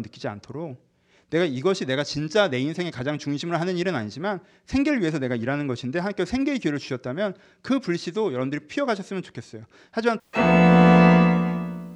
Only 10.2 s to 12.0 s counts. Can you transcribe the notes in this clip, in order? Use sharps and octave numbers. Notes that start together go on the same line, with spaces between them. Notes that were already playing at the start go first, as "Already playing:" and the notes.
D2 F3 A#3 B3 E5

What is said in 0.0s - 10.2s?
느끼지 않도록 내가 이것이 내가 진짜 내 인생의 가장 중심으로 하는 일은 아니지만 생계를 위해서 내가 일하는 것인데 하나님께 생계의 기회를 주셨다면 그 불씨도 여러분들이 피워가셨으면 좋겠어요. 하지만